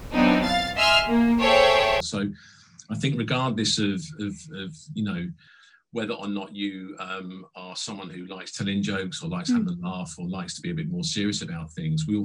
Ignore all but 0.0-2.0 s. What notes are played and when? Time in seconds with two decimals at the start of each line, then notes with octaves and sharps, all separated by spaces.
0.13 E3 F#3 B3 C4 D4 D#4
0.44 F5 A6
0.77 D#5 E5 G#5 C6 E6 F6
1.06 A#3
1.41 G#4 A4 C5 C#5 E5 G5